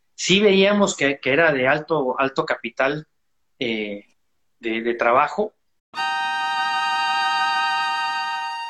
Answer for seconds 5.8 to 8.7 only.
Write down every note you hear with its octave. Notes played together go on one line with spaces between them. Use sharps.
G5 A#5 D#6